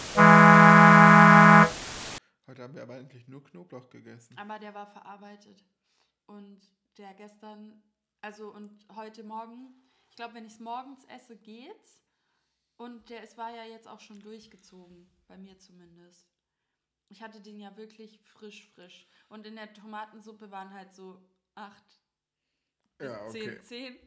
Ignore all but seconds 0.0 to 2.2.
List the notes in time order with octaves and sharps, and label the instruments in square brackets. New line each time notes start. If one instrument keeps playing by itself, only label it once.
[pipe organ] E3 G#3